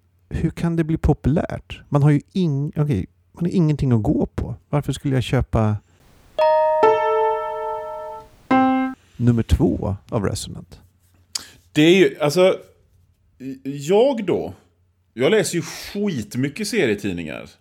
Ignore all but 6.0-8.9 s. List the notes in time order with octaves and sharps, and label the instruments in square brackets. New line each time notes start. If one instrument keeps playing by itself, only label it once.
[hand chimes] D#5 A#5
[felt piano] A4
C4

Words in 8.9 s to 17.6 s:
nummer två av Resonant? Det är ju, alltså, jag då, jag läser ju skitmycket serietidningar.